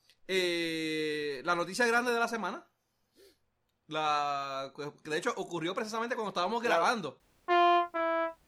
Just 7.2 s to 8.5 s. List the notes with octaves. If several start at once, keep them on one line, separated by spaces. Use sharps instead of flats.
F4
E4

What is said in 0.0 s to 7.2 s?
eh, la noticia grande de la semana. La, que de hecho ocurrió precisamente cuando estábamos grabando.